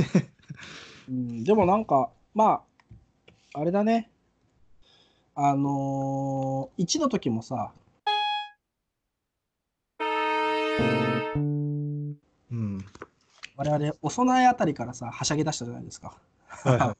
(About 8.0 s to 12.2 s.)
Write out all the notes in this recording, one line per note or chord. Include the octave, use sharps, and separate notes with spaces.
G#5
D#4 A4
A2 C3 A#3
D3